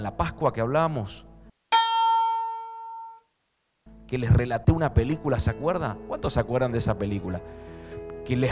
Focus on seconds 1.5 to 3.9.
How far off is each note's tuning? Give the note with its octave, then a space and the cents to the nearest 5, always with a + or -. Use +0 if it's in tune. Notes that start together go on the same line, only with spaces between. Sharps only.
A#4 -45